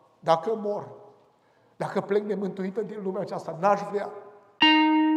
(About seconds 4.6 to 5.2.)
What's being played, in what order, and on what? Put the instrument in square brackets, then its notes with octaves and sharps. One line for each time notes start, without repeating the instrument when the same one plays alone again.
[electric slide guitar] D#4 A#5